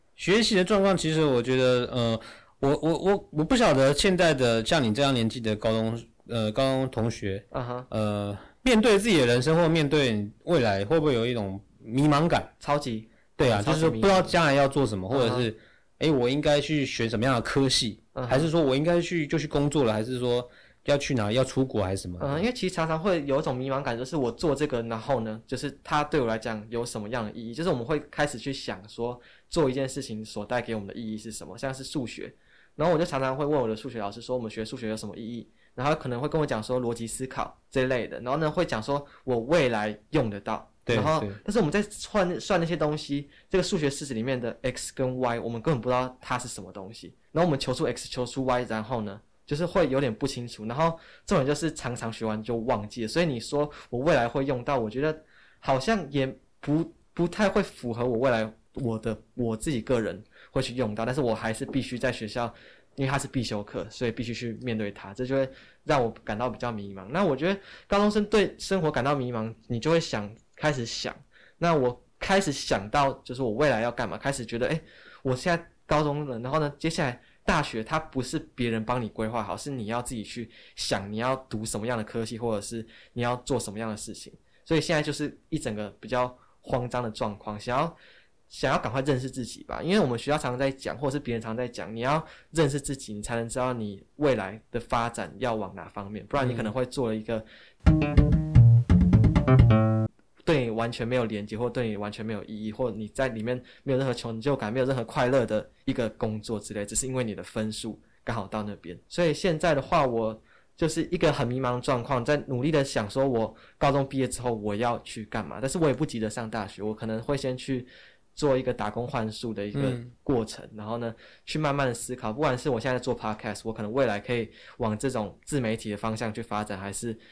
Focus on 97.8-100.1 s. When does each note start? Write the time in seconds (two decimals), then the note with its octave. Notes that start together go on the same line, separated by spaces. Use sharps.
97.86 D#3
98.01 D3
98.17 D3
98.32 D#3
98.55 A#2
98.90 F2
99.01 F2
99.13 A2
99.24 D#3
99.36 D3
99.47 C3
99.59 A#2
99.70 A2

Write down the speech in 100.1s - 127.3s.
对你完全没有连接，或对你完全没有意义，或者你在里面没有任何成就感，没有任何快乐的一个工作之类，只是因为你的分数刚好到那边。所以现在的话，我就是一个很迷茫的状况，在努力的想说，我高中毕业之后我要去干嘛，但是我也不急着上大学，我可能会先去。做一个打工换宿的一个过程，嗯、然后呢，去慢慢的思考，不管是我现在做 podcast，我可能未来可以往这种自媒体的方向去发展，还是